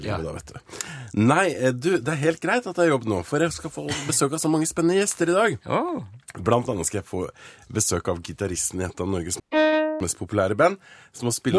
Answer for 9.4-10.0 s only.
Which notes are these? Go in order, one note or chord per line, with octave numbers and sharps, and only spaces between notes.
D#4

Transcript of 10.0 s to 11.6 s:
mest populære band, som har spilt